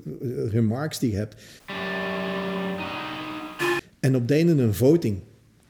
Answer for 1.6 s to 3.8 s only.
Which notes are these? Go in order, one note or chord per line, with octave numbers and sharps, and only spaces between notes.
F#2 G3
D#4 F#4
D3 F4 G#5